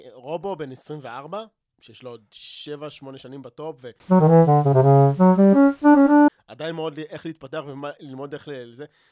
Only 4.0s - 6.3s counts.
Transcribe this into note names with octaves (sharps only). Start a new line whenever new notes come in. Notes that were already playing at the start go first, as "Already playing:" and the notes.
F#3
D#3
E3
D3
C#3
C3
C#3
F#3
G3
C#4
D4
C#4
D4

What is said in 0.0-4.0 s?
רובו בן 24, שיש לו עוד 7-8 שנים בטופ,